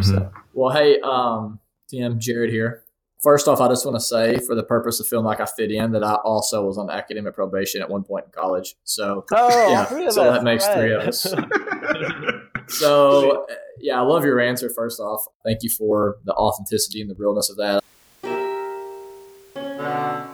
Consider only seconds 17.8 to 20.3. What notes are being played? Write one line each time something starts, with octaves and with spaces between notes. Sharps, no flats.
G4 A#4 E5
C#4
B2 D3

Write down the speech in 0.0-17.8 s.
So, well, hey, um, Tim, Jared here. First off, I just want to say, for the purpose of feeling like I fit in, that I also was on academic probation at one point in college. So, oh, yeah, so that makes right. three of us. so, yeah, I love your answer. First off, thank you for the authenticity and the realness of that.